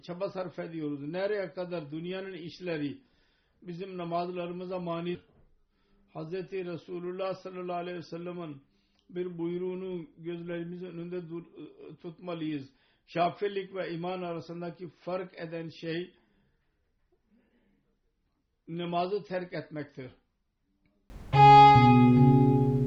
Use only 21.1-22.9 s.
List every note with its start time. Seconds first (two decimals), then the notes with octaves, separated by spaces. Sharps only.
21.33 C#3 G#4
21.75 B2
22.17 C#3